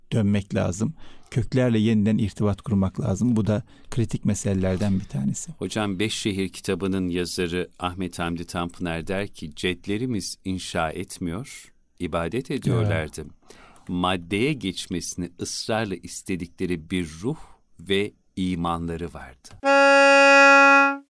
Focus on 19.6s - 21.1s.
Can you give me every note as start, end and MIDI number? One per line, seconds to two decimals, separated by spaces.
19.65 20.95 61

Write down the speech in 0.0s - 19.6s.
dönmek lazım. Köklerle yeniden irtibat kurmak lazım. Bu da kritik meselelerden bir tanesi. Hocam Beş Şehir kitabının yazarı Ahmet Hamdi Tanpınar der ki cedlerimiz inşa etmiyor, ibadet ediyorlardı. Ya. Maddeye geçmesini ısrarla istedikleri bir ruh ve imanları vardı.